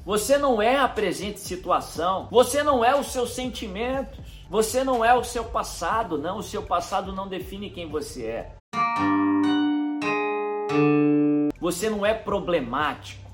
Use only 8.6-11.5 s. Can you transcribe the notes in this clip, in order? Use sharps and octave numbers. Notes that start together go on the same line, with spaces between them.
A#3
G2
F#5
G#3
D3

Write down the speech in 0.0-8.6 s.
Você não é a presente situação. Você não é os seus sentimentos. Você não é o seu passado, não. O seu passado não define quem você é.